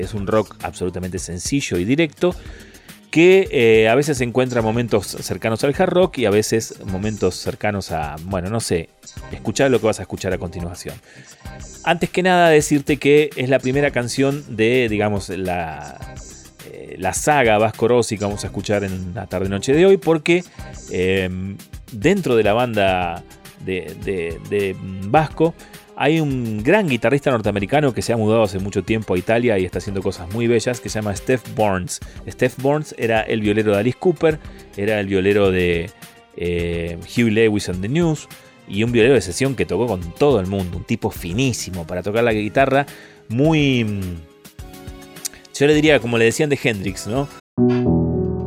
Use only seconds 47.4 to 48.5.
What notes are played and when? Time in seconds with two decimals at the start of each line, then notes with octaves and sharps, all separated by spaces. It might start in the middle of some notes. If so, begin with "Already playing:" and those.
47.58 B2
47.86 E2
48.13 F#3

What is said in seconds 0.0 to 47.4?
Es un rock absolutamente sencillo y directo que eh, a veces encuentra momentos cercanos al hard rock y a veces momentos cercanos a, bueno, no sé, escuchar lo que vas a escuchar a continuación. Antes que nada decirte que es la primera canción de, digamos, la, la saga Vasco Rossi que vamos a escuchar en la tarde-noche de hoy, porque eh, dentro de la banda de, de- de Vasco hay un gran guitarrista norteamericano que se ha mudado hace mucho tiempo a Italia y está haciendo cosas muy bellas que se llama Steph Burns. Steph Burns era el violero de Alice Cooper, era el violero de eh, Hugh Lewis and the News y un violero de sesión que tocó con todo el mundo, un tipo finísimo para tocar la guitarra, muy... yo le diría, como le decían de Hendrix, ¿no?